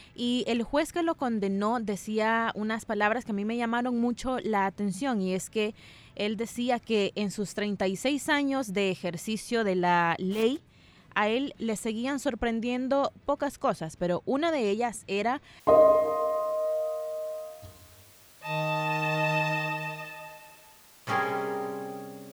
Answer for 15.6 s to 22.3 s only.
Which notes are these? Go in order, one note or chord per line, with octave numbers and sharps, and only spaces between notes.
A#4 D#5 F5 C6
D#3 D#5 A5
C3 G3 C#4 G#4 A#4 C6